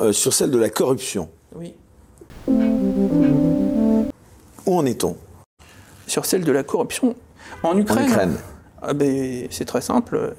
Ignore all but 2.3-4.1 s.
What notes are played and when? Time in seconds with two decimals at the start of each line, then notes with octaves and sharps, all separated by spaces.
2.48 A3 C4
2.80 G3
2.94 G3
3.10 E3 D4
3.20 C4
3.25 D3
3.31 D4
3.41 E3
3.57 G3
3.72 A3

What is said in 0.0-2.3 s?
Euh, sur celle de la corruption. Oui.